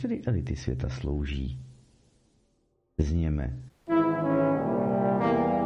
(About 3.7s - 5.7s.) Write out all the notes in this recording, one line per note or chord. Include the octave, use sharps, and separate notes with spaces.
G#1 G#2 E3 E4
C#4
C2 A#2 G3
E2 E3 G3 A#3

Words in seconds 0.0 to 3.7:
tedy elity světa slouží? Zněme